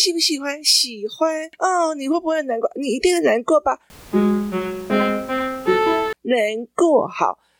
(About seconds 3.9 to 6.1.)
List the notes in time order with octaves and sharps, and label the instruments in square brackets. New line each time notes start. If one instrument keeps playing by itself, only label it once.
[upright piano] F#3 [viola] G#3
[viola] F#3
[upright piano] G#3 [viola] C4
[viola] C4
[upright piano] F#3 [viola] A4
[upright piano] E4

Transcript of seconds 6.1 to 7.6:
难过。好，